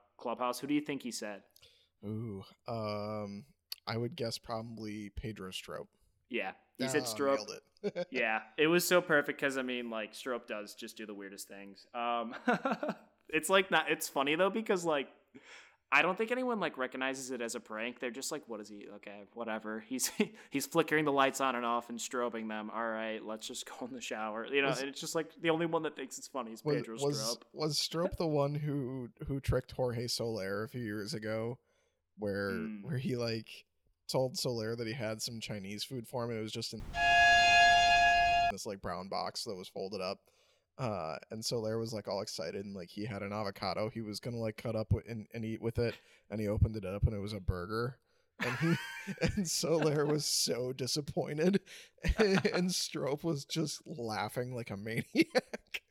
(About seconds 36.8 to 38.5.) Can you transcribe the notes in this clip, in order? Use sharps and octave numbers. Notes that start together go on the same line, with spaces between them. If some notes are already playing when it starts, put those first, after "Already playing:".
F5 G#5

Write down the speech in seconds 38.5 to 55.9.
this like brown box that was folded up. Uh, and Soler was like all excited and like he had an avocado he was gonna like cut up and, and eat with it and he opened it up and it was a burger and he and Soler was so disappointed and Strop was just laughing like a maniac.